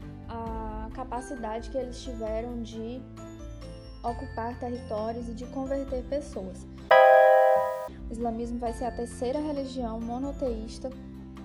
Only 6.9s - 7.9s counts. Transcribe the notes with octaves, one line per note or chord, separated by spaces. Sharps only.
C5 D#5 E5 G5 B5 G#6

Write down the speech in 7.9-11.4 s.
O islamismo vai ser a terceira religião monoteísta